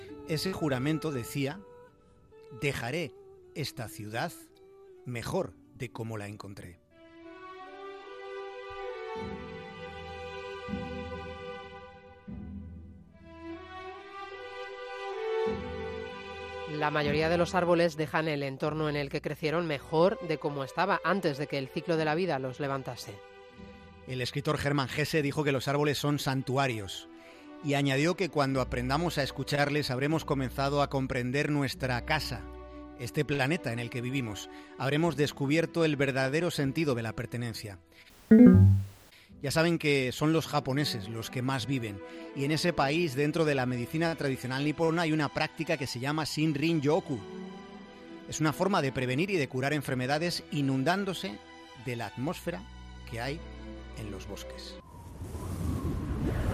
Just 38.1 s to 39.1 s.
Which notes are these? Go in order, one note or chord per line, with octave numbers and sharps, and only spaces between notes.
A3
B3
F#3
G2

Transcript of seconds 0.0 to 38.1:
Ese juramento decía, dejaré esta ciudad mejor de como la encontré. La mayoría de los árboles dejan el entorno en el que crecieron mejor de como estaba antes de que el ciclo de la vida los levantase. El escritor Germán Gese dijo que los árboles son santuarios y añadió que cuando aprendamos a escucharles habremos comenzado a comprender nuestra casa, este planeta en el que vivimos. Habremos descubierto el verdadero sentido de la pertenencia.